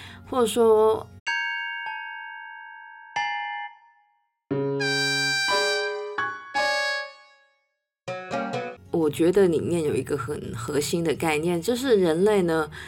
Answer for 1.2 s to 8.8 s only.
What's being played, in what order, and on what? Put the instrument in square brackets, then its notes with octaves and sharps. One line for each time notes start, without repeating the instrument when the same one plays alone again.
[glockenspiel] A#5 G6 G#6 C#7 F7
A5
G#5 A#5 A6 C7 F#7
[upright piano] C#3
[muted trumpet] G5
[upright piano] G#4 D5 B5
C#6 F#6 G#6
[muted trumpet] C#5 [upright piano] D5 G#5
[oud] F#3
G3 A#3 C#4
F#3 B3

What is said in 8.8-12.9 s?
我觉得里面有一个很核心的概念，就是人类呢